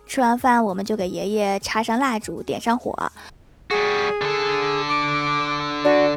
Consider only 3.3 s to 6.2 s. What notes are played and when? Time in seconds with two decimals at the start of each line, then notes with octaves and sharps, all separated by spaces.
3.71 G3 F#4 G#4
4.22 D3 A4
4.89 D6
5.85 D4 F#4